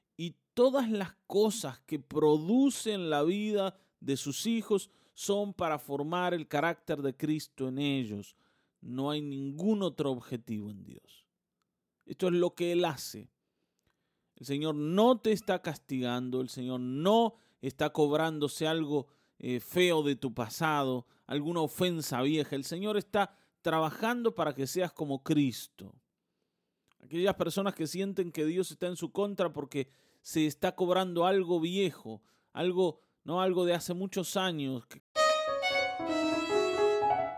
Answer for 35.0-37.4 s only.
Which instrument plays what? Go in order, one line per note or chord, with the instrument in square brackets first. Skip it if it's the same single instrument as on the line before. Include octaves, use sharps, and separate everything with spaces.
[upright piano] C#5 [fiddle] D#5
[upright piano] C#5
[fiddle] F#5
[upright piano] C#5
C5
E4
[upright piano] D#4 [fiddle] E5
[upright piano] D#4
E4
G#4
F#4
F#4
G#4
G#5
F#5
E5